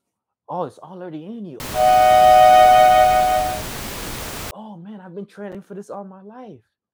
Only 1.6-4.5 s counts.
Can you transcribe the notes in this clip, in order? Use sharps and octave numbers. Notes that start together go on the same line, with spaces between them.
D#5 F#5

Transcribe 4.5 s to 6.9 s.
Oh, man, I've been training for this all my life.